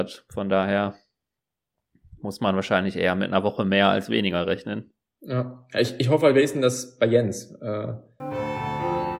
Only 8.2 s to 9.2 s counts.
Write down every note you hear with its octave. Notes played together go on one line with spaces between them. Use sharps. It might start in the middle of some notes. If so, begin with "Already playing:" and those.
Already playing: D3 C4
D2 A4
D2
F2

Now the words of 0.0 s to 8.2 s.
hat. Von daher muss man wahrscheinlich eher mit einer Woche mehr als weniger rechnen. Ja, ich, ich hoffe halt wenigstens, dass bei Jens, äh,